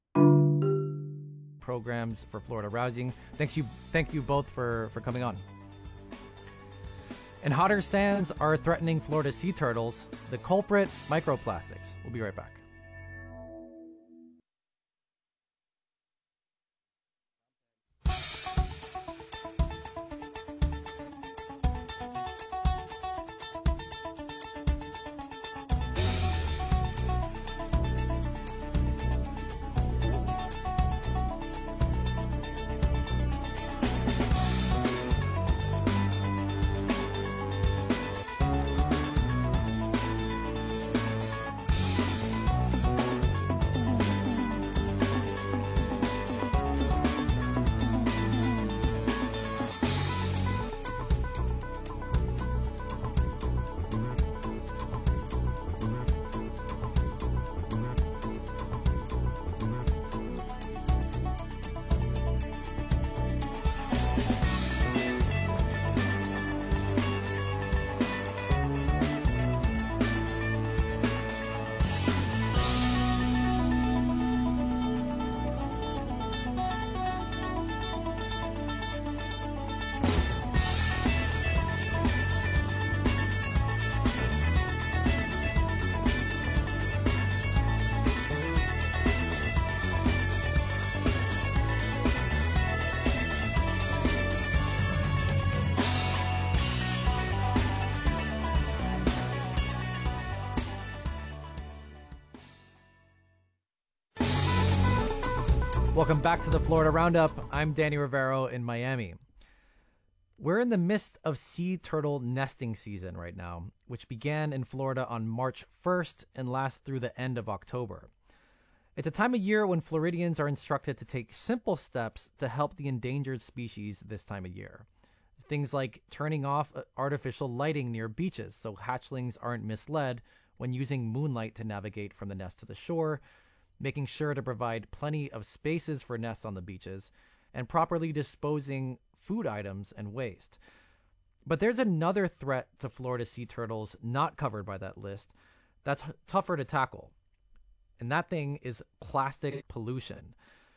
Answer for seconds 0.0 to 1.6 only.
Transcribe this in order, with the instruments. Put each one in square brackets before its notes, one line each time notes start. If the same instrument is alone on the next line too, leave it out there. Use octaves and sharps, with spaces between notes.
[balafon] D3 G3 D4 F4
G4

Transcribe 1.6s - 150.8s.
programs for Florida Rising. Thanks you thank you both for for coming on. And hotter sands are threatening Florida sea turtles. The culprit, microplastics. We'll be right back. Welcome back to the Florida Roundup. I'm Danny Rivero in Miami. We're in the midst of sea turtle nesting season right now, which began in Florida on March 1st and lasts through the end of October. It's a time of year when Floridians are instructed to take simple steps to help the endangered species this time of year. Things like turning off uh, artificial lighting near beaches so hatchlings aren't misled when using moonlight to navigate from the nest to the shore, making sure to provide plenty of spaces for nests on the beaches, and properly disposing food items and waste. But there's another threat to Florida sea turtles not covered by that list that's tougher to tackle. And that thing is plastic pollution.